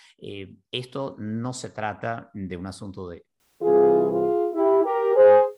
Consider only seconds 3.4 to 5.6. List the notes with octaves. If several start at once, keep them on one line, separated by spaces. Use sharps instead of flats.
C2 C3 E3 F4 G#4
F4 G#4
E4 G4
G4 A#4
G#4 C5